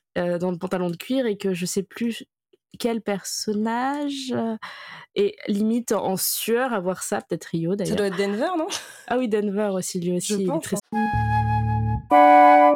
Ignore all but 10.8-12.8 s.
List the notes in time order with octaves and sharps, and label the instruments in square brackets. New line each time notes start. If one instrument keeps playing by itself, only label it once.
[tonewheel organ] A3 [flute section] G#5
[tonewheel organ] D2 A2
[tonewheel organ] D4 D5 [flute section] F#5 G#5 B5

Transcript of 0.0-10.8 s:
euh, dans le pantalon de cuir et que je sais plus quel personnage euh, est limite en sueur à voir ça, peut-être Rio Ça d'ailleurs. doit être Denver, non? Ah oui, Denver aussi, lui aussi, il est très hein.